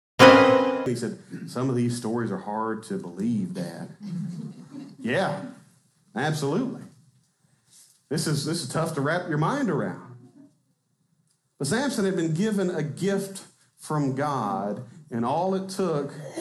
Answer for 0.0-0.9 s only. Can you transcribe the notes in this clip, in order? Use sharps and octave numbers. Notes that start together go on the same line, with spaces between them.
A#3 C4 C#4 B4 D#5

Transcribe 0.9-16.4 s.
He said, Some of these stories are hard to believe, Dad. yeah, absolutely. This is, this is tough to wrap your mind around. But Samson had been given a gift from God, and all it took